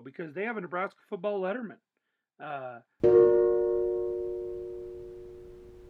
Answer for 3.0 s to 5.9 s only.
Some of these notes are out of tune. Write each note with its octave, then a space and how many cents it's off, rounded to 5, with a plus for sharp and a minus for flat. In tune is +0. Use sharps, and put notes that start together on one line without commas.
F#4 -40 A#4 +0 D5 +0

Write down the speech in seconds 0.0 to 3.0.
because they have a Nebraska football letterman, uh,